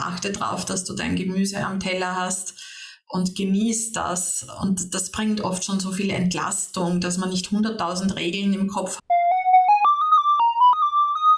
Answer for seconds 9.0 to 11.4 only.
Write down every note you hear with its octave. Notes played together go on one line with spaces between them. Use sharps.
F5
F#5
F#5
G#5
D6
D#6
D#6
D6
A#5
B5
D#6
D6
D#6